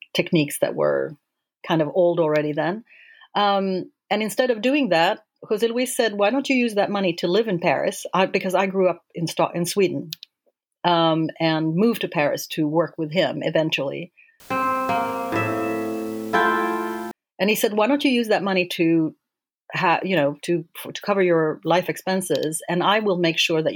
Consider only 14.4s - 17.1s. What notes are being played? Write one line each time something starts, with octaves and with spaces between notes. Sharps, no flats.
C4
A#3
A2 E5
E4 F4 A4 G5